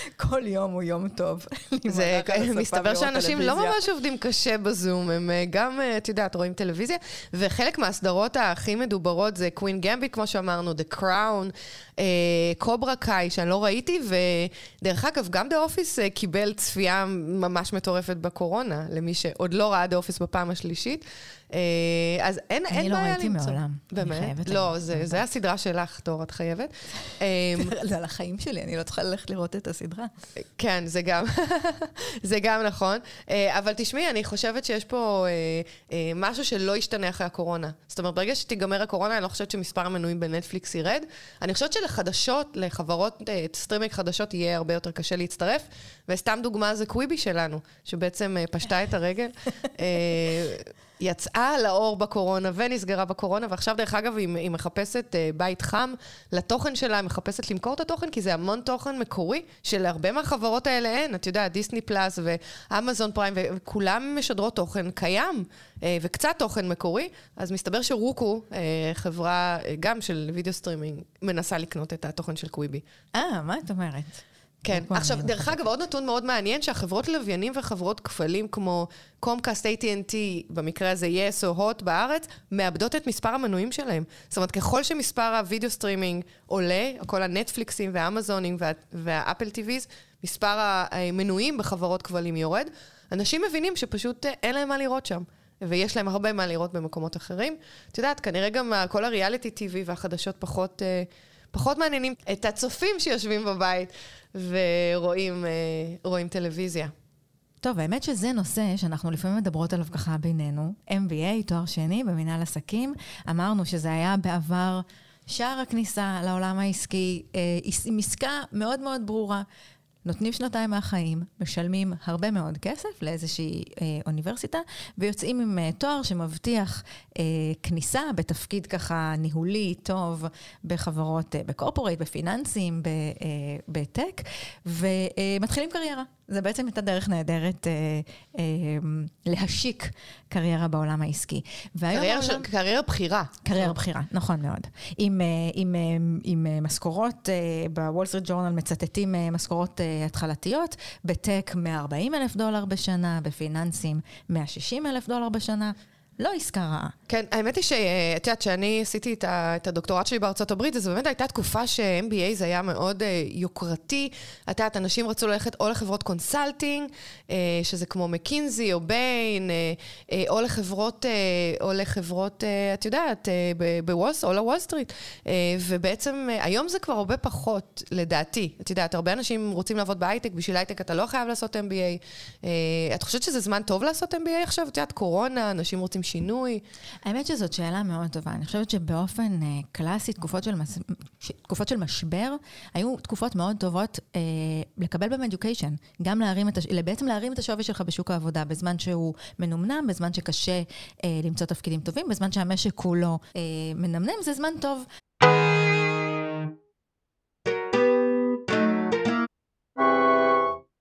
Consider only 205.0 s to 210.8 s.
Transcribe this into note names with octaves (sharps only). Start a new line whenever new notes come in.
D#3 G#3 B3 G#4
F#3 A#4
B3 G4 B4
F#3 A3 D#4
F3 A#4
A#3 E4
E2 C3 E3 C4 B4 C#6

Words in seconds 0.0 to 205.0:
כל יום הוא יום טוב. זה, מסתבר שאנשים לא ממש עובדים קשה בזום, הם אה, גם, אה, את יודעת, רואים טלוויזיה, וחלק מהסדרות הכי מדוברות זה Queen's Gambit, כמו שאמרנו, The Crown, Cobra Kai, שאני לא ראיתי, ודרך אגב, גם The Office אה, קיבל צפייה ממש מטורפת בקורונה, למי שעוד לא ראה The Office בפעם השלישית. אה, אז אין, אין לא בעיה למצוא. אני לא ראיתי מעולם. באמת? לא, זה, זה הסדרה שלך, תור, את חייבת. זה על החיים שלי, אני לא צריכה ללכת לראות את הסדרה. כן, זה גם, זה גם נכון. אה, אבל תשמעי, אני חושבת שיש פה משהו שלא ישתנה אחרי הקורונה. זאת אומרת, ברגע שתיגמר הקורונה, אני לא חושבת שמספר המנויים בנטפליקס ירד. אני חושבת שלחדשות, לחברות סטרימינג חדשות, יהיה הרבה יותר קשה להצטרף. וסתם דוגמה זה קוויבי שלנו, שבעצם פשטה את הרגל. יצאה לאור בקורונה ונסגרה בקורונה, ועכשיו, דרך אגב, היא, היא מחפשת אה, בית חם לתוכן שלה, היא מחפשת למכור את התוכן, כי זה המון תוכן מקורי, שלהרבה מהחברות האלה אין. את יודעת, Disney Plus ואמזון פריים, וכולם משדרות תוכן קיים, אה, וקצת תוכן מקורי. אז מסתבר שרוקו, אה, חברה אה, גם של וידאו סטרימינג, מנסה לקנות את התוכן של קוויבי. אה, מה את אומרת? כן. עכשיו, דרך אגב, עוד נתון מאוד מעניין, שהחברות לוויינים וחברות כבלים כמו קומקאסט, AT&T, במקרה הזה יס או הוט בארץ, מאבדות את מספר המנויים שלהם. זאת אומרת, ככל שמספר הווידאו סטרימינג עולה, כל הנטפליקסים והאמזונים וה, וה Apple TVs, מספר המנויים בחברות כבלים יורד. אנשים מבינים שפשוט אין להם מה לראות שם. ויש להם הרבה מה לראות במקומות אחרים. את יודעת, כנראה גם כל ה reality TV והחדשות פחות... פחות מעניינים את הצופים שיושבים בבית ורואים אה, טלוויזיה. טוב, האמת שזה נושא שאנחנו לפעמים מדברות עליו ככה בינינו. MBA, תואר שני במנהל עסקים. אמרנו שזה היה בעבר שער הכניסה לעולם העסקי, אה, עם עסקה מאוד מאוד ברורה. נותנים שנתיים מהחיים, משלמים הרבה מאוד כסף לאיזושהי אה, אוניברסיטה, ויוצאים עם אה, תואר שמבטיח אה, כניסה בתפקיד ככה ניהולי טוב בחברות, אה, ב corporate, בפיננסים, אה, בטק, ומתחילים קריירה. זה בעצם הייתה דרך נהדרת אה, אה, להשיק קריירה בעולם העסקי. קריירה, העולם... קריירה בכירה. קריירה בכירה, נכון מאוד. עם, אה, עם, אה, עם אה, משכורות, בוול סטריט ג'ורנל מצטטים משכורות התחלתיות, בטק 140 אלף דולר בשנה, בפיננסים 160 אלף דולר בשנה. לא עסקה רעה. כן, האמת היא שאת יודעת, כשאני עשיתי את הדוקטורט שלי בארצות הברית, אז באמת הייתה תקופה ש-MBA זה היה מאוד אה, יוקרתי. את יודעת, אנשים רצו ללכת או לחברות consulting, אה, שזה כמו מקינזי או ביין, אה, או לחברות, או לחברות, את יודעת, בוולס, או לוול סטריט. ובעצם היום זה כבר הרבה פחות, לדעתי. את יודעת, הרבה אנשים רוצים לעבוד בהייטק, בשביל הייטק אתה לא חייב לעשות MBA. את חושבת שזה זמן טוב לעשות MBA עכשיו? את יודעת, קורונה, אנשים רוצים רוצים שינוי? האמת שזאת שאלה מאוד טובה. אני חושבת שבאופן uh, קלאסי, תקופות של, מס... תקופות של משבר, היו תקופות מאוד טובות uh, לקבל בהם אדיוקיישן. גם להרים את, הש... בעצם להרים את השווי שלך בשוק העבודה, בזמן שהוא מנומנם, בזמן שקשה uh, למצוא תפקידים טובים, בזמן שהמשק כולו uh, מנמנם, זה זמן טוב